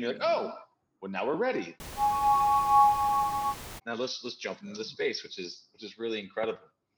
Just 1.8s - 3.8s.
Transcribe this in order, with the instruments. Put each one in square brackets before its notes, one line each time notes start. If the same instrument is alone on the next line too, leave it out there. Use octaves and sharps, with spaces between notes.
[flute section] G#5 C#6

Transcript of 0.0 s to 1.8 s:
You're like, oh, well, now we're ready.